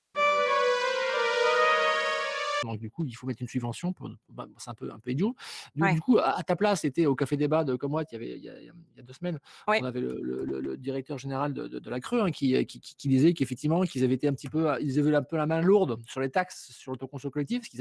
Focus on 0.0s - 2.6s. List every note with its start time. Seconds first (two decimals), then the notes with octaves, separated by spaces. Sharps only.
0.16 B4 D5
0.48 B4 C#5
0.80 A#4 C5
1.11 B4 D5
1.43 C#5 D#5
2.07 D5